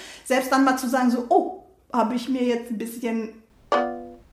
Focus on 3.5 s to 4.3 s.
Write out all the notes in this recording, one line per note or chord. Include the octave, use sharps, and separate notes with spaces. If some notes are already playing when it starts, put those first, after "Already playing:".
B3 F4 D5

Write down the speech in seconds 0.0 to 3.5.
Selbst dann mal zu sagen, so, oh, habe ich mir jetzt ein bisschen